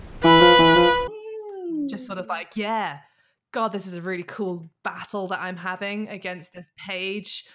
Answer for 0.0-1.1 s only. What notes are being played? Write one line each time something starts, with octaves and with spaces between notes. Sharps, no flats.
E3 B4
F3
E3
F3